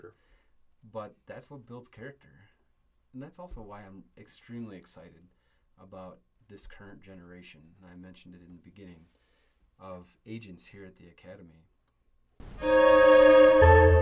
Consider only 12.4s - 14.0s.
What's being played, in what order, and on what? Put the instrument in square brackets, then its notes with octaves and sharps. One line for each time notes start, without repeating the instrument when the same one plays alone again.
[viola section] D#4 C#5 [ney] C5
[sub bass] E2 [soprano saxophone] A4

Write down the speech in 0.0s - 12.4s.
Sure. But that's what builds character. And that's also why I'm extremely excited about this current generation. And I mentioned it in the beginning of agents here at the Academy.